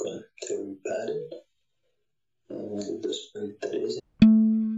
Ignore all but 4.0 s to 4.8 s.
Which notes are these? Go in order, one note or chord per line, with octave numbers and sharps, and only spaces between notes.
A3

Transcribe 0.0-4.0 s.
con Terry Patton en el 2013,